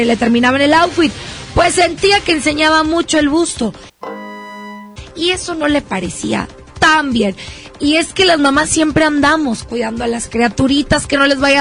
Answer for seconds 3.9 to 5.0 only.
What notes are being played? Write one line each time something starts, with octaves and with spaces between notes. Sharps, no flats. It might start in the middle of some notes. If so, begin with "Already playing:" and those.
D#3 G#3 C4 B5